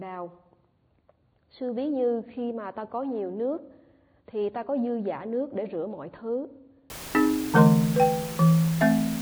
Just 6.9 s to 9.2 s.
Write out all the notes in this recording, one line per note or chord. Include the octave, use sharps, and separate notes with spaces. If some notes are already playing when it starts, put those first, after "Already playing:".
C4 D#4 G#4
D3 E3 A3 A#4 D#5 C6
B4 G5
E3
A3 C4 E5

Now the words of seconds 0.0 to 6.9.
đau. Sư ví như khi mà ta có nhiều nước thì ta có dư giả nước để rửa mọi thứ.